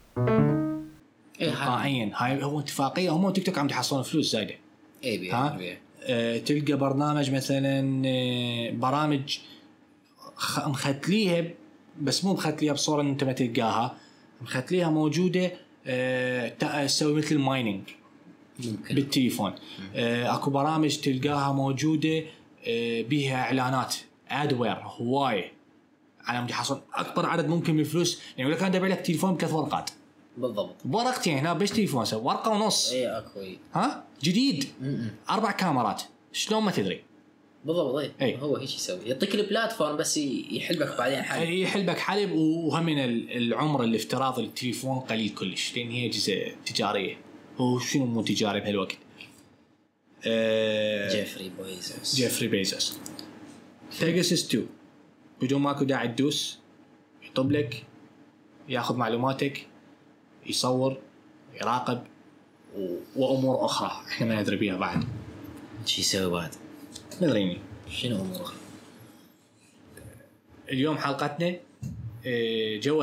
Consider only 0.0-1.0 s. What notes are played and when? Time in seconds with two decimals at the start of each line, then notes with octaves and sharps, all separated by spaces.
0.16 B2
0.27 A3
0.38 D3
0.49 D#4